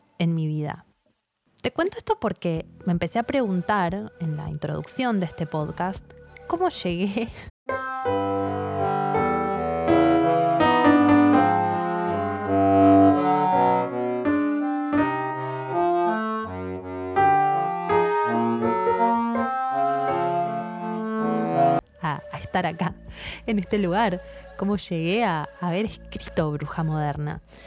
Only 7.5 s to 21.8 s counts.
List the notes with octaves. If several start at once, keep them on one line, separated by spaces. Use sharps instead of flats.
C4 C5
G2 B4
D3
G3
E2 A4
E2
C#3 E4
E3
B3 D#4
D4
G#2
D4
F3 C4
G#3
G2
G2
D3
F#3
B2 C#4
B2
G#3 D4
C4
D4
C3 D#4
C3
F3
A3
F#2
F#2
D3 G4
F3
D#4 G#4
A#2
F#3 A4
A#4
A#3
C4 C5
C#3
F3 C#5
A3
A3
E2
C#3